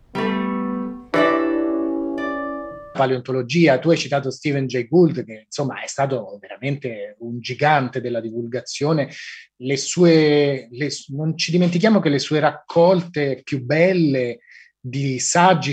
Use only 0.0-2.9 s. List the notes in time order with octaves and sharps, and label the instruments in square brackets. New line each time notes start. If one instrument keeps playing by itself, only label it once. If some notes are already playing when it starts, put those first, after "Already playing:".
[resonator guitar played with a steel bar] G3 A3 [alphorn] B3
[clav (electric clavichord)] E3 [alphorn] D4 [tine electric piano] E4 G4 C#5 [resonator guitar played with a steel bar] F#4 D5 E5
[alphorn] C#4
[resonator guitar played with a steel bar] D5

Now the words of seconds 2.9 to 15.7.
paleontologia. Tu hai citato Stephen Jay Gould, che insomma è stato veramente un gigante della divulgazione. Le sue, le, non ci dimentichiamo che le sue raccolte più belle di saggi